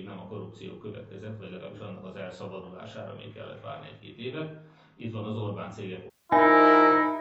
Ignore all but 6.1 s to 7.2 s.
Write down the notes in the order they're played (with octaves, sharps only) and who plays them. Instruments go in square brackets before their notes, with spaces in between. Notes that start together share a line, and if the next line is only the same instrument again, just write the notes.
[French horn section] F3 G4 A#4 [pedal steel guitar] D#4 [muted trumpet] E4 [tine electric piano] G#5